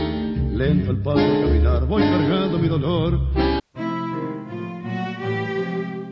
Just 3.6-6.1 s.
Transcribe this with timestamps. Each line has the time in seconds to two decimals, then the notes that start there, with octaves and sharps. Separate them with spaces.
3.75 C3 F3 A3 E4
4.11 C3 D#3 G#3
4.47 A2 F3 A3 F4
4.83 A#2 F#3 A3 F#4
5.19 A2 E3 G3 G4
5.55 C3 F3 G#3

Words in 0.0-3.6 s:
Lento el paso al caminar, voy cargando mi dolor.